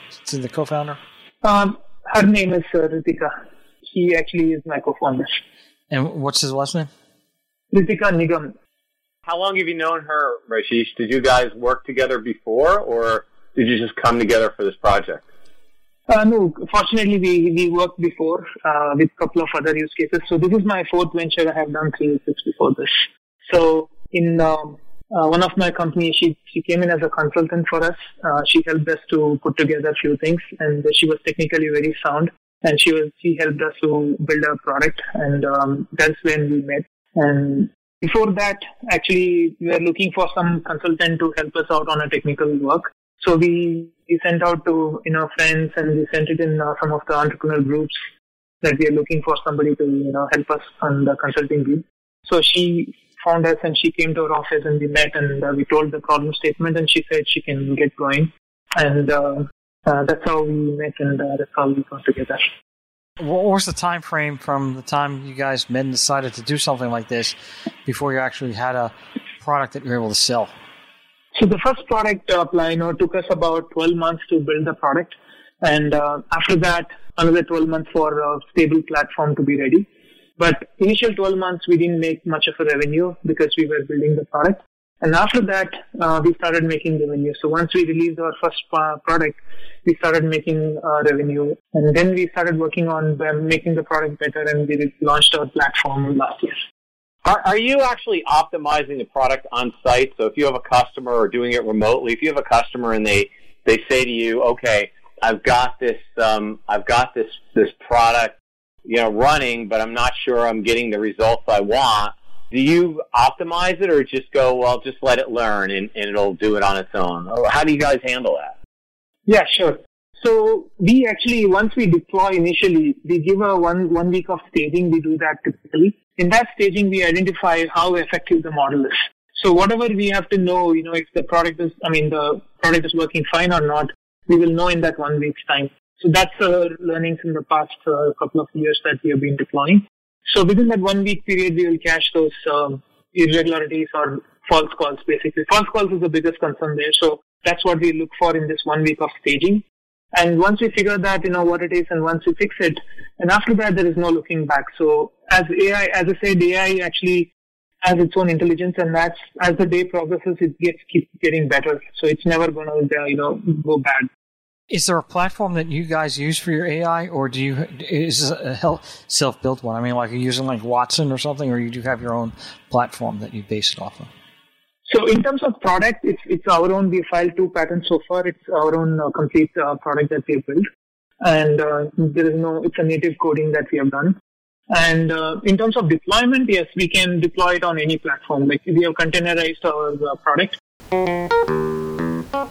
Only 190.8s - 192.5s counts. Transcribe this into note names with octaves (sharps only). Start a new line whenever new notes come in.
F#3
F3
A#4
D#2
E2
C#4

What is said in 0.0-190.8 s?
to the co-founder? Um, her name is uh, Ritika he actually is my co-founder. And what's his last name? Ritika Nigam. How long have you known her, Rajesh? Did you guys work together before, or did you just come together for this project? Uh, no, fortunately, we, we worked before uh, with a couple of other use cases. So this is my fourth venture. I have done three years before this. So in um, uh, one of my companies, she she came in as a consultant for us. Uh, she helped us to put together a few things, and she was technically very sound and she was she helped us to build a product, and um, that's when we met. And before that, actually, we were looking for some consultant to help us out on a technical work. So we, we sent out to you know friends, and we sent it in uh, some of the entrepreneur groups that we are looking for somebody to you know help us on the consulting group. So she found us and she came to our office and we met and uh, we told the problem statement and she said she can get going. And uh, uh, that's how we met and uh, that's how we got together. What was the time frame from the time you guys met and decided to do something like this before you actually had a product that you were able to sell? So the first product, uh, Plano, took us about 12 months to build the product. And uh, after that, another 12 months for a stable platform to be ready. But initial 12 months, we didn't make much of a revenue because we were building the product. And after that, uh, we started making revenue. So once we released our first uh, product, we started making uh, revenue. And then we started working on making the product better and we launched our platform last year. Are, are you actually optimizing the product on site? So if you have a customer or doing it remotely, if you have a customer and they, they say to you, okay, I've got this, um, I've got this, this product, you know, running, but I'm not sure I'm getting the results I want do you optimize it or just go, well, just let it learn and, and it'll do it on its own? How do you guys handle that? Yeah, sure. So we actually, once we deploy initially, we give a one, one week of staging. We do that typically. In that staging, we identify how effective the model is. So whatever we have to know, you know, if the product is, I mean, the product is working fine or not, we will know in that one week's time. So that's uh, learnings in the past uh, couple of years that we have been deploying. So within that one week period, we will catch those um, irregularities or false calls, basically. False calls is the biggest concern there. So that's what we look for in this one week of staging. And once we figure that, you know, what it is and once we fix it, and after that, there is no looking back. So as AI, as I said, AI actually has its own intelligence and that's, as the day progresses, it gets, keep getting better. So it's never going to, uh, you know, go bad. Is there a platform that you guys use for your AI, or do you is it a self built one? I mean, like you're using like Watson or something, or you do have your own platform that you base it off of? So in terms of product, it's it's our own. We filed two patents so far. It's our own uh, complete uh, product that we built, and uh, there is no. It's a native coding that we have done. And uh, in terms of deployment, yes, we can deploy it on any platform. Like we have containerized our uh, product,